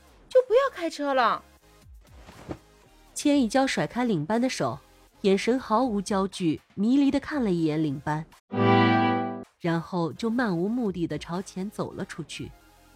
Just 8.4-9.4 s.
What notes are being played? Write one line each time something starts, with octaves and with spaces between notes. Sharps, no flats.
A2 G3 B3 E4 G4